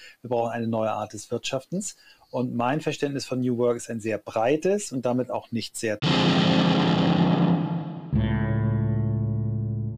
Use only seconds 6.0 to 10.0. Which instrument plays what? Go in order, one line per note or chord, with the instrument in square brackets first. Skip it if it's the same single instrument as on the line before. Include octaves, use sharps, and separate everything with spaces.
[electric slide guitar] D3 E3 F3 G#3 C4
[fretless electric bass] C#2 A2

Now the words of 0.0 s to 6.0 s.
Wir brauchen eine neue Art des Wirtschaftens. Und mein Verständnis von New Work ist ein sehr breites und damit auch nicht sehr